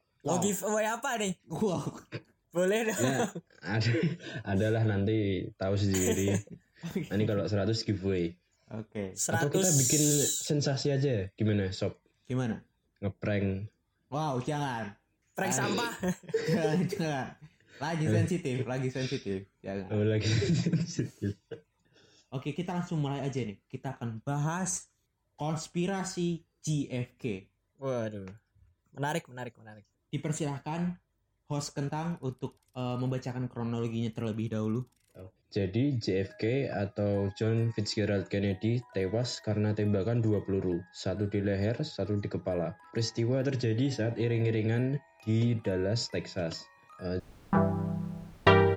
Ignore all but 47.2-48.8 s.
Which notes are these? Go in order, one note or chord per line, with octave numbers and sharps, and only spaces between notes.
G2 E3 G3
G2 E3 G3 G4 A#4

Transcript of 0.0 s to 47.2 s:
Mau Wow. giveaway apa nih? Wow. Boleh dong. Ya, ada adalah nanti tahu sendiri. Nanti kalau 100 giveaway. Oke. Atau kita 100 bikin sensasi aja. Gimana, sob? Gimana? Ngeprank. Wow, jangan. Prank sampah. Lagi sensitif, lagi sensitif. Jangan. Oh, lagi. Oke, kita langsung mulai aja nih. Kita akan bahas konspirasi GFK. Waduh. Menarik, menarik, menarik. Dipersilahkan host Kentang untuk eh, membacakan kronologinya terlebih dahulu. Jadi JFK atau John Fitzgerald Kennedy tewas karena tembakan dua peluru, satu di leher, satu di kepala. Peristiwa terjadi saat iring-iringan di Dallas, Texas. Eh,